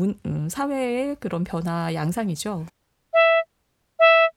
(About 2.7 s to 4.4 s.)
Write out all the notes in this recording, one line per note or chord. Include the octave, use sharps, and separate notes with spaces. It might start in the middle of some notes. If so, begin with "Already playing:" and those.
E5
E5